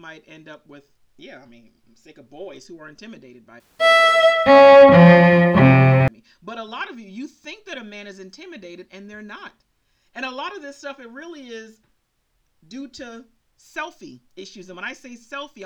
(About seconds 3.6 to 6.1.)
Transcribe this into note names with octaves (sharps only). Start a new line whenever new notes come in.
E5
C#4
F3
C3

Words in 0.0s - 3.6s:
might end up with, yeah, I mean, I'm sick of boys who are intimidated by